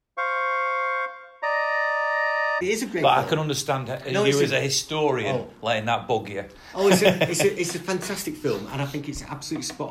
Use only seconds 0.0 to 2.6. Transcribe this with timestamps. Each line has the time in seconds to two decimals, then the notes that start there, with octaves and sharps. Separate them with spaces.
0.17 C5 F5 C#6
1.43 D5 D#5 A#5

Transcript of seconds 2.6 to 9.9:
It is a great film. but film. I can understand No, you as a- a historian Oh. letting that bug you. Oh, it's a, it's a it's a fantastic film, and I think it's absolutely spot